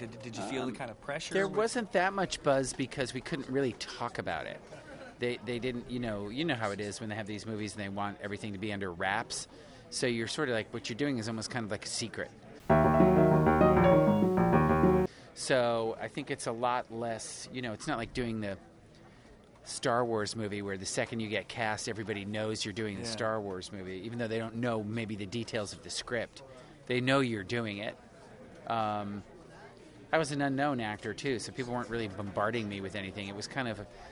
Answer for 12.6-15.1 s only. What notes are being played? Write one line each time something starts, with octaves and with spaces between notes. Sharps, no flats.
D#2 E5
D#2
E5
F#3
D#3 E5
D#2
D#2
F#3 D#5
A#1
C#5
D#3
G#2
F#3
A#1
D#2
D#2
F#3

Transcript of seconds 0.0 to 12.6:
Did, did you feel the Um, kind of pressure? There wasn't that much buzz because we couldn't really talk about it. They they didn't, you know, you know how it is when they have these movies and they want everything to be under wraps. So you're sort of like what you're doing is almost kind of like a secret.